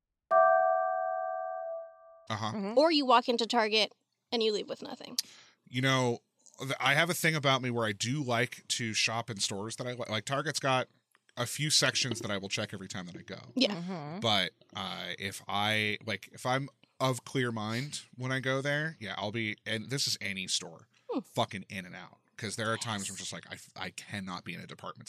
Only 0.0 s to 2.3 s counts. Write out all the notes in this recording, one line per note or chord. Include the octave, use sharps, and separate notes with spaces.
E5 F#5 D6 G6